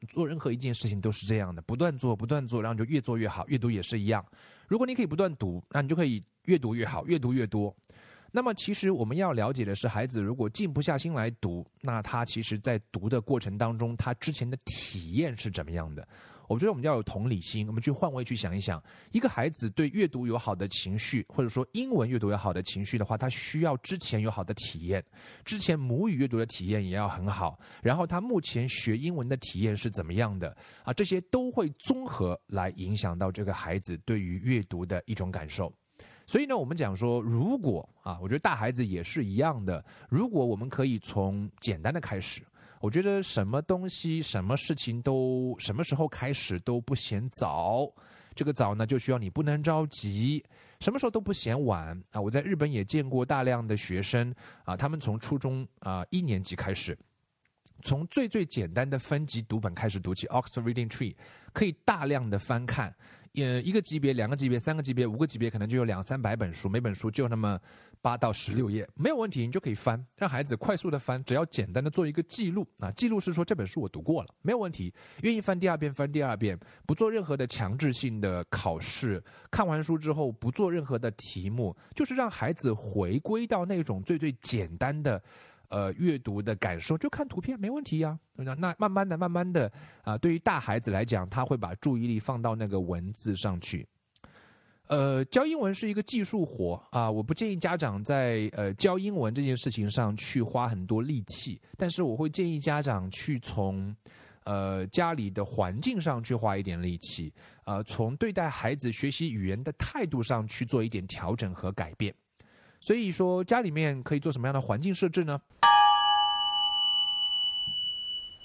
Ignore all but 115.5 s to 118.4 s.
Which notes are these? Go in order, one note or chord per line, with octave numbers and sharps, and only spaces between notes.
G#5 A#5 D6 F#7